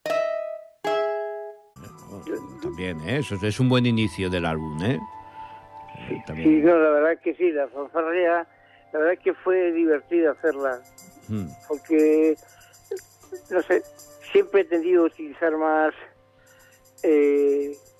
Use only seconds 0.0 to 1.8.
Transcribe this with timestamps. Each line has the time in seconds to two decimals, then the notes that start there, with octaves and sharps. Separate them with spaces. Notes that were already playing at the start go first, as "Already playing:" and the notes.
0.06 D#5 E5
0.84 G#4 E5